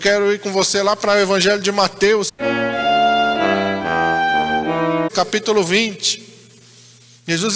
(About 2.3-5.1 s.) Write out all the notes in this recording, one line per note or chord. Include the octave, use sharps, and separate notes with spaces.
A#2 C#4
D2 F5
G2 E4
E2 G5
D#2
E3 D#4